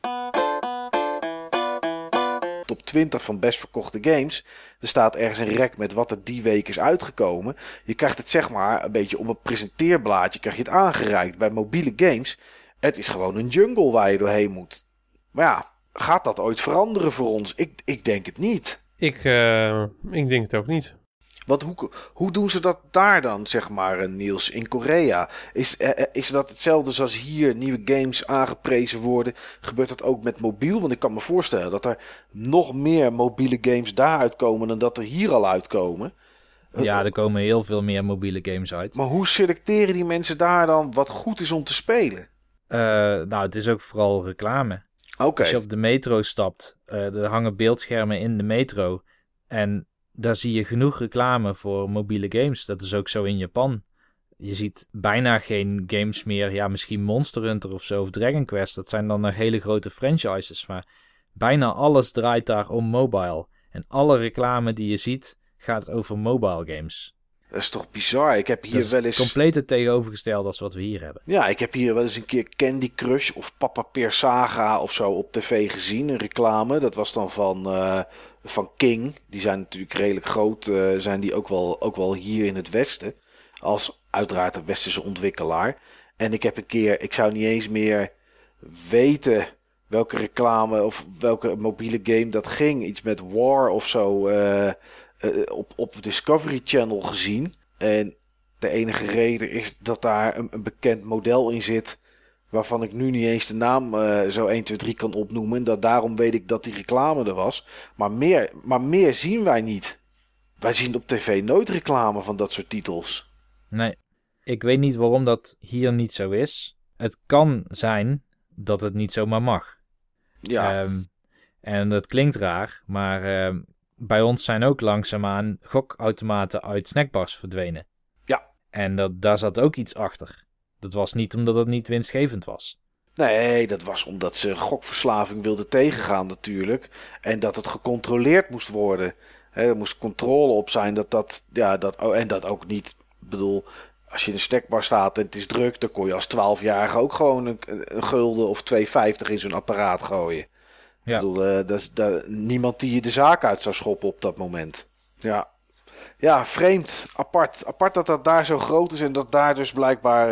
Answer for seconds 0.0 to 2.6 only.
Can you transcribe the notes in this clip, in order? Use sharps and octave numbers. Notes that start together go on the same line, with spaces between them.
B3
D4 F4 A4 C5
B3
D4 F4 A4 C5
E3
B3 F4 B4 D5
E3
B3 F4 B4 D5
F3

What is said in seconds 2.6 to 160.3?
top 20 van best verkochte games. Er staat ergens een rek met wat er die week is uitgekomen. Je krijgt het zeg maar een beetje op een presenteerblaadje krijg je het aangereikt. Bij mobiele games het is gewoon een jungle waar je doorheen moet. Maar ja, gaat dat ooit veranderen voor ons? Ik, ik denk het niet. Ik, eh, ik denk het ook niet. Want hoe, hoe doen ze dat daar dan, zeg maar, eh, Niels, in Korea? Is, eh, eh, is dat hetzelfde zoals hier nieuwe games aangeprezen worden? Gebeurt dat ook met mobiel? Want ik kan me voorstellen dat er nog meer mobiele games daar uitkomen dan dat er hier al uitkomen. Ja, er komen heel veel meer mobiele games uit. Maar hoe selecteren die mensen daar dan wat goed is om te spelen? Nou, het is ook vooral reclame. Als je op de metro stapt, er hangen beeldschermen in de metro. En daar zie je genoeg reclame voor mobiele games. Dat is ook zo in Japan. Je ziet bijna geen games meer. Ja, misschien Monster Hunter of zo, of Dragon Quest. Dat zijn dan nog hele grote franchises. Maar bijna alles draait daar om mobile. En alle reclame die je ziet, gaat over mobile games. Dat is toch bizar? Ik heb hier wel eens... compleet het tegenovergestelde als wat we hier hebben. Ja, ik heb hier wel eens een keer Candy Crush of Papa Peer Saga of zo op tv gezien. Een reclame. Dat was dan van, eh, van King. Die zijn natuurlijk redelijk groot. eh, zijn die ook wel, ook wel hier in het Westen. Als uiteraard een Westerse ontwikkelaar. En ik heb een keer, ik zou niet eens meer weten welke reclame of welke mobiele game dat ging. Iets met War of zo eh, eh, op, op Discovery Channel gezien. En de enige reden is dat daar een, een bekend model in zit. Waarvan ik nu niet eens de naam eh, zo 1, 2, 3 kan opnoemen. En dat daarom weet ik dat die reclame er was. Maar meer, maar meer zien wij niet. Wij zien op tv nooit reclame van dat soort titels. Nee, ik weet niet waarom dat hier niet zo is. Het kan zijn dat het niet zomaar mag. Ja, Ehm, en dat klinkt raar, maar ehm, bij ons zijn ook langzaamaan gokautomaten uit snackbars verdwenen. Ja. En dat, daar zat ook iets achter. Dat was niet omdat het niet winstgevend was. nee, dat was omdat ze gokverslaving wilden tegengaan natuurlijk. En dat het gecontroleerd moest worden. Hè, er moest controle op zijn dat dat, ja, dat, oh, en dat ook niet, ik bedoel, als je in een snackbar staat en het is druk, dan kon je als 12-jarige ook gewoon een, een gulden of 2,50 in zo'n apparaat gooien. Ja. Ik bedoel, eh, dat is dat, niemand die je de zaak uit zou schoppen op dat moment. Ja. Ja, vreemd. Apart. Apart dat dat daar zo groot is en dat daar dus blijkbaar